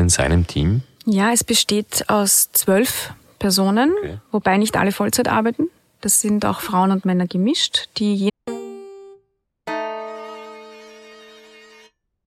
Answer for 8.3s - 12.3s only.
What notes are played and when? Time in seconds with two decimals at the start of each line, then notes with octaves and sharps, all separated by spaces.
8.47 A#3 G4
9.67 A3 D#4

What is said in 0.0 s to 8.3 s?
in seinem Team? Ja, es besteht aus zwölf Personen, okay. wobei nicht alle Vollzeit arbeiten. Das sind auch Frauen und Männer gemischt, die je